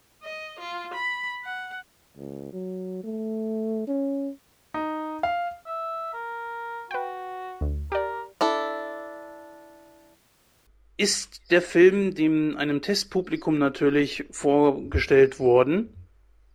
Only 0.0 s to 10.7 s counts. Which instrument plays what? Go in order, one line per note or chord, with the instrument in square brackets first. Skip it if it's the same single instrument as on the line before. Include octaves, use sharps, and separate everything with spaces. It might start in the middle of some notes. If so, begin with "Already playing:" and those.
[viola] D#5
F4
B5
F#5
[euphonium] C#2
F#3
A3
C#4
[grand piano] D#4
F5
[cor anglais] E5
A#4
[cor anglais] F#4 [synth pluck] B4 G5
[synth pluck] D2
[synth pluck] G4 D5 [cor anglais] A#4
[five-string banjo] D4 E4 A4